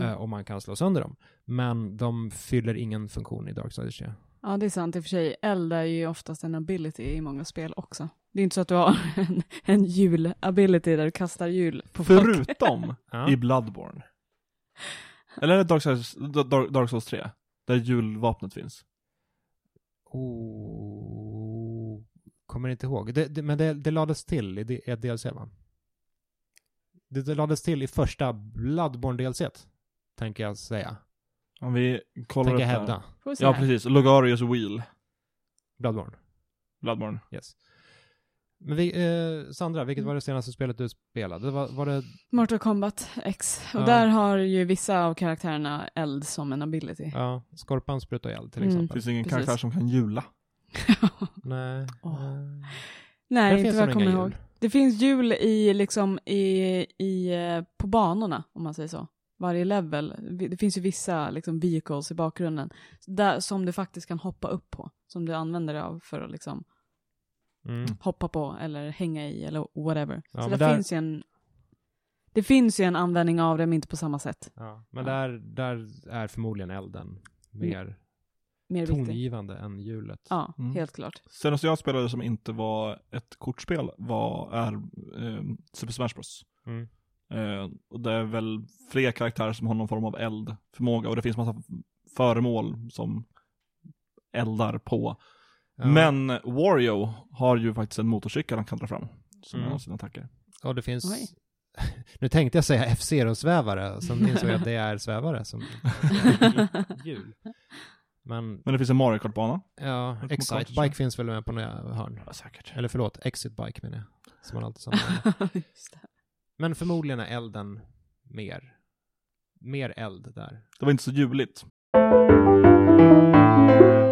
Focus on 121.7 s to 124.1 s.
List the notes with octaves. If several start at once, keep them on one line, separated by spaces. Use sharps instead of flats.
A3 C5
B4
G2 A4
G4
G2 F4
E4
E3
D#4
A2 D4
C#4
C4
F#4